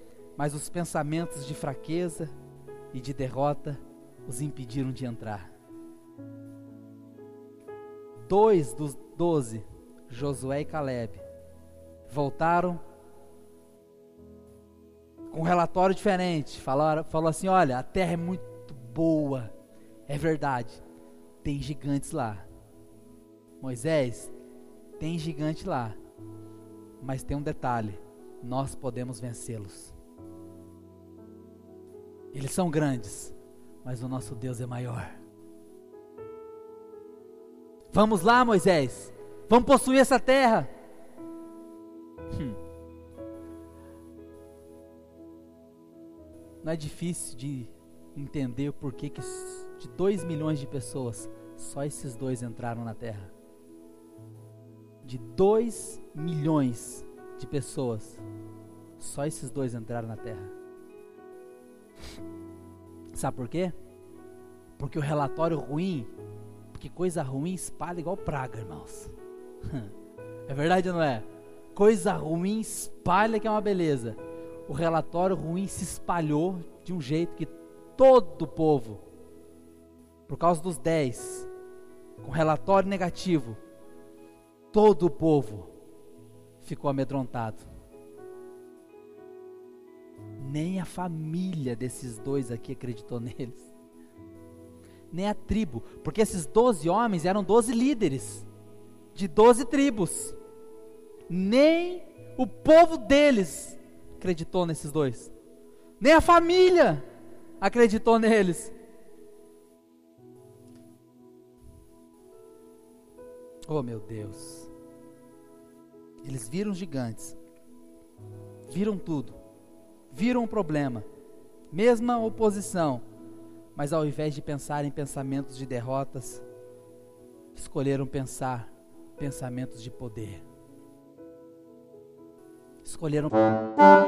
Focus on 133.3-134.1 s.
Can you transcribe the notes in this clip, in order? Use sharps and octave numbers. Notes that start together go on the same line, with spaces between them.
A2
G3 D4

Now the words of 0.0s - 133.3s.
Mas os pensamentos de fraqueza e de derrota os impediram de entrar. Dois dos doze, Josué e Caleb, voltaram com um relatório diferente. Falaram, falou assim: olha, a terra é muito boa. É verdade. Tem gigantes lá. Moisés, tem gigante lá, mas tem um detalhe: nós podemos vencê-los. Eles são grandes, mas o nosso Deus é maior. Vamos lá, Moisés, vamos possuir essa terra. Hum. Não é difícil de entender o porquê que de 2 milhões de pessoas, só esses dois entraram na terra de 2 milhões de pessoas, só esses dois entraram na Terra. Sabe por quê? Porque o relatório ruim, porque coisa ruim espalha igual praga, irmãos. É verdade ou não é? Coisa ruim espalha que é uma beleza. O relatório ruim se espalhou de um jeito que todo o povo, por causa dos 10, com relatório negativo, todo o povo ficou amedrontado. Nem a família desses dois aqui acreditou neles. Nem a tribo, porque esses doze homens eram doze líderes de doze tribos. Nem o povo deles acreditou nesses dois. Nem a família acreditou neles. Oh meu Deus. Eles viram gigantes, viram tudo, viram o problema, mesma oposição, mas ao invés de pensar em pensamentos de derrotas, escolheram pensar pensamentos de poder. Escolheram